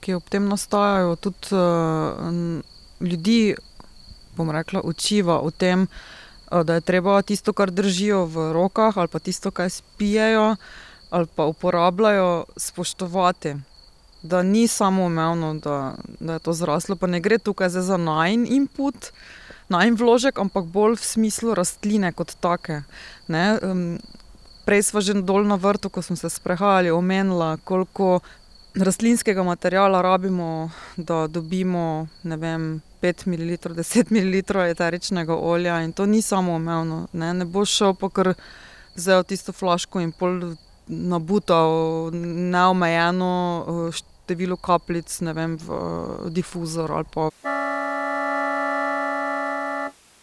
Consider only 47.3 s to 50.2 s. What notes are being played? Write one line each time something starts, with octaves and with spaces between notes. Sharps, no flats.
C#4 D5 E5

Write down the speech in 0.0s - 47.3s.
ki ob tem nastajajo, tudi, ljudi, bom rekla, učiva o tem, da je treba tisto, kar držijo v rokah, ali pa tisto, kar spijejo ali pa uporabljajo, spoštovati. Da ni samoumevno, da, da je to zraslo, pa ne gre tukaj za najin input, najin vložek, ampak bolj v smislu rastline kot take, ne, Prej sva že dol na vrtu, ko smo se sprehajali, omenila, koliko rastlinskega materiala rabimo, da dobimo, vem, pet mililitrov, deset mililitrov eteričnega olja, in to ni samoumevno, ne. Ne boš šel pa kar vzel tisto flaško in pol nabutal neomejeno, število kapljic, ne vem, v difuzor ali pa